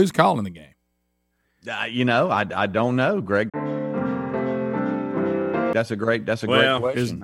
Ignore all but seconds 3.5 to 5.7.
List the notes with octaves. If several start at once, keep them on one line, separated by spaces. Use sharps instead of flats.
D3 A3 C4
F2 C3 G3 A#3
C3 F3 A3
C3 G3 D4 A4
G2 E3 G3 C4
E3 A#3 F4 C5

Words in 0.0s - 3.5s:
Who's calling the game? Uh, you know, I I don't know, Greg.